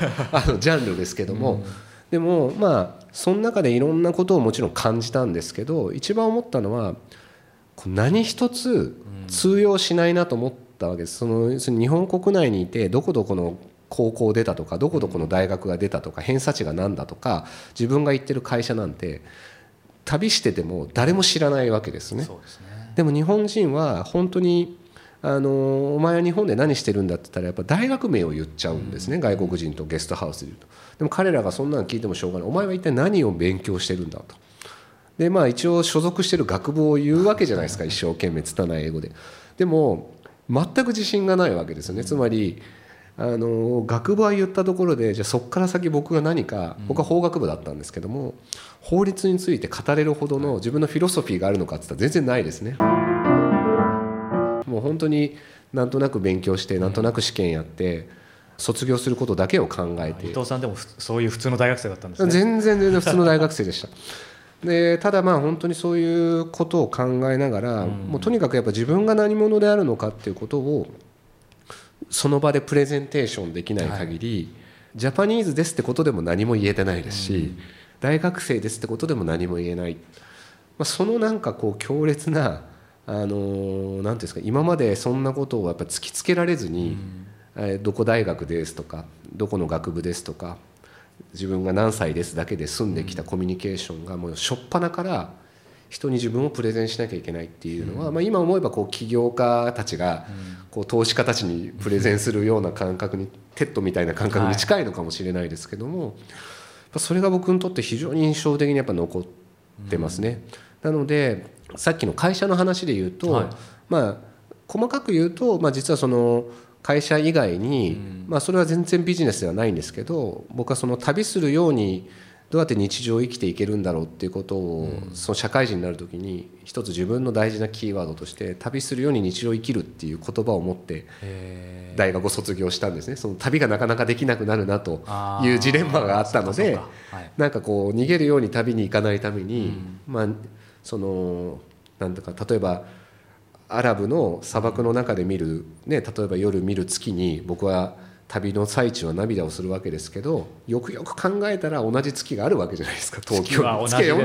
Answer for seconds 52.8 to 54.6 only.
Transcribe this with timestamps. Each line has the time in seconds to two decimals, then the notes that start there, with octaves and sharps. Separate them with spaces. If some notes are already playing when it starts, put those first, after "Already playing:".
Already playing: A2 E3 G3 E4
52.89 F4
53.07 F4
53.24 C3 F3 D4
53.38 A#3
53.51 G3
53.64 A3
53.73 A#3
53.78 A2 G3 A3
54.31 A#2 F3